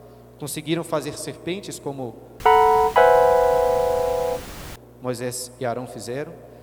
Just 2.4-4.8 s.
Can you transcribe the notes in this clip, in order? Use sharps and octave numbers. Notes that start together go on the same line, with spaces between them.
A4 F#5 A#5 B5
B4 C5 E5 F#5 G#5 B5